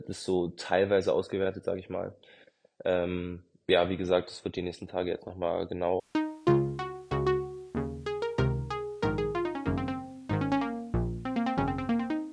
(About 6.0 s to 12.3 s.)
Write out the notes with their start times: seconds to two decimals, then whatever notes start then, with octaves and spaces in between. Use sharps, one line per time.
6.15 D#4
6.47 C#2 C#3 F4
6.79 F#4
7.11 C#2 C#3 F#4
7.26 F#4
7.75 D#2 C#3
8.06 G#4
8.22 A#4
8.38 C#2 C3 D#3 A#4
8.70 G#4
9.02 A#1 G#2 D#3 A#4
9.18 G#4
9.35 F4
9.45 D#4
9.55 C#4
9.66 G#1 F#2 C#3 A#3
9.77 C4
9.88 C4
10.29 G#1 G#2 D#3 D#4
10.41 C#4
10.52 C#4
10.61 A#3
10.94 A#1 A#2
11.25 C4
11.36 A#3
11.46 C4
11.57 G#1 F#2 C#3 C#4
11.68 C4
11.78 C4
11.89 A#3
11.99 C4
12.10 D#4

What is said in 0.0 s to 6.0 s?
das so teilweise ausgewertet, sage ich mal. Ähm, ja, wie gesagt, das wird die nächsten Tage jetzt nochmal genau